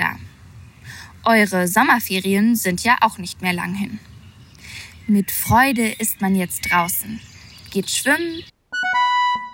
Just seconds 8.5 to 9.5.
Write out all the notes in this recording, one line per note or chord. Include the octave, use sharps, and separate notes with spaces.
F#6
F#5
B5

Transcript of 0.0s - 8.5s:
da. Eure Sommerferien sind ja auch nicht mehr lang hin. Mit Freude ist man jetzt draußen, geht schwimmen,